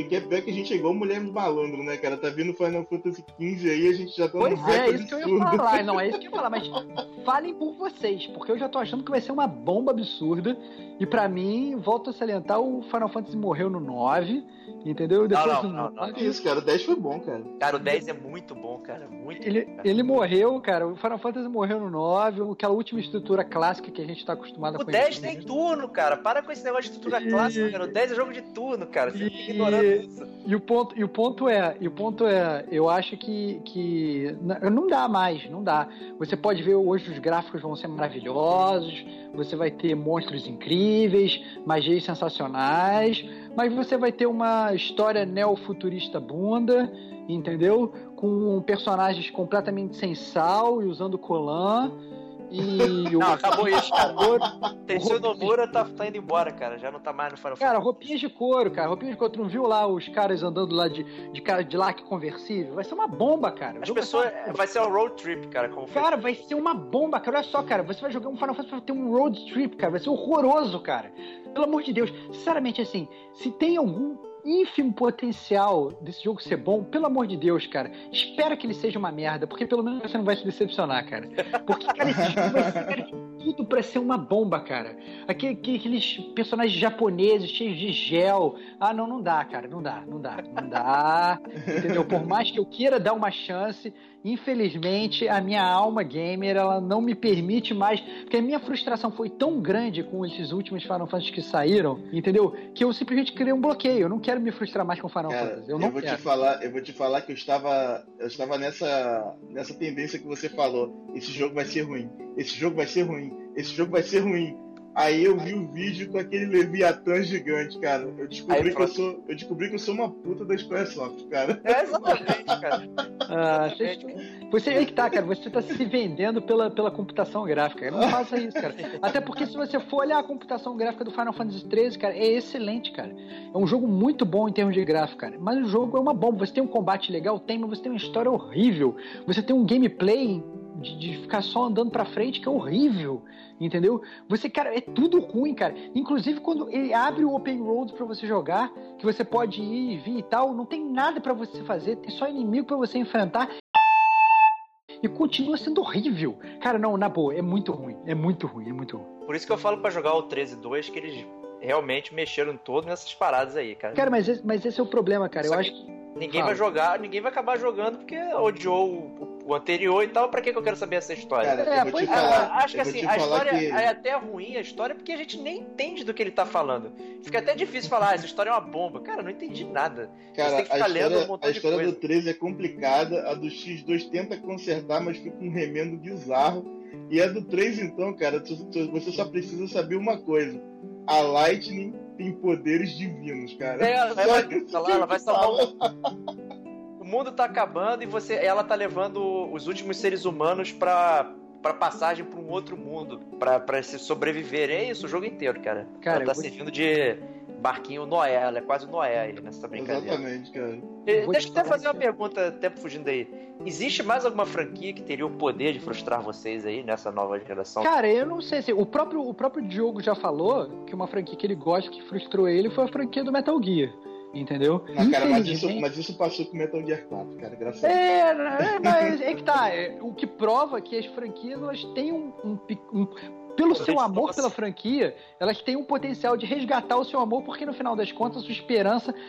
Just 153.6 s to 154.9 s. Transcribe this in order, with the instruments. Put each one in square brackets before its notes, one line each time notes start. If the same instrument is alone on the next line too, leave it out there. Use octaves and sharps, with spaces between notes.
[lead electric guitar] A5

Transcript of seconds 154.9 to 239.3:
e continua sendo horrível. Cara, não, na boa, é muito ruim, é muito ruim, é muito ruim. Por isso que eu falo pra jogar o 13-2 que eles realmente mexeram todo nessas paradas aí, cara. Cara, mas esse, mas esse é o problema, cara. Eu Só acho que que Ninguém Fala. vai jogar, ninguém vai acabar jogando porque odiou o, o anterior e tal. Pra que, que eu quero saber essa história? Cara, É, eu vou te é. falar. Ah, acho que eu vou assim, te a história que- é até ruim, a história, porque a gente nem entende do que ele tá falando. Fica até difícil falar, ah, essa história é uma bomba. Cara, eu não entendi nada. Cara, Você tem que a ficar lendo história, um montão a de história coisa. do 13 é complicada, a do X2 tenta consertar, mas fica um remendo bizarro. E a do 3, então, cara, tu- tu- você só precisa saber uma coisa. A Lightning tem poderes divinos, cara. É, ela vai, ela eu vai salvar O mundo tá acabando e você, ela tá levando os últimos seres humanos pra, pra passagem pra um outro mundo, pra, pra se sobreviver. É isso o jogo inteiro, cara. Cara, ela tá servindo de barquinho Noé, ela é quase o Noé aí nessa brincadeira. Exatamente, cara. Deixa eu até fazer uma que- pergunta, até fugindo aí. Existe mais alguma franquia que teria o poder de frustrar vocês aí nessa nova geração? Cara, eu não sei se. O próprio, o próprio Diogo já falou que uma franquia que ele gosta que frustrou ele foi a franquia do Metal Gear. Entendeu? Não, cara, mas isso, mas isso passou com Metal Gear 4, cara, graças é, a Deus. É, mas é que tá, é, o que prova que as franquias elas têm um, um, um pelo seu amor pela franquia, elas têm um potencial de resgatar o seu amor, porque no final das contas a sua esperança